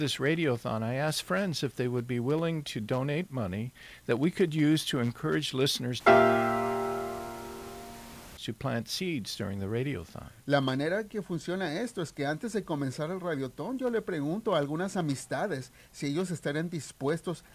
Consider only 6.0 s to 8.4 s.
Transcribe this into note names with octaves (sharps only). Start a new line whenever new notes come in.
A#2 G4 E5 F5 E6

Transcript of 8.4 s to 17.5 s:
to plant seeds during the radiothon. La manera que funciona esto es que antes de comenzar el radiotón yo le pregunto a algunas amistades si ellos estarían dispuestos